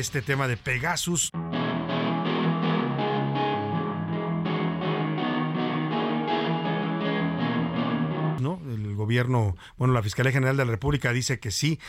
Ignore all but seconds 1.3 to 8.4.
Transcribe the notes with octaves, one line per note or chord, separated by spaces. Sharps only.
E2
B2 G#3 C#4 E4
E2
B2 G#3 C#4 E4
E3
G#3 B3 F#4 A#4
E3
G#3 B3 F#4 A#4
C#2
C#3 G#3 D#4 G#4
C#2
C#3 G#3 D#4 G#4
G#2
E3 G#3
G#2
E3 G#3
E2
D#3 G#3 C#4 F#4
E2
D#3 G#3 C#4 F#4
D#3
F#3 B3 D#4 F#4
D#3
F#3 B3 D#4 F#4
D#3
A#3 E4 G#4
D#3
A#3 E4 G#4
E3
G#3 C#4
E3
G#3 C#4
E2
B2 A#3 C#4
E2
B2 A#3 C#4
D#2
D#3 F#3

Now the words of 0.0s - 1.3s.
este tema de Pegasus,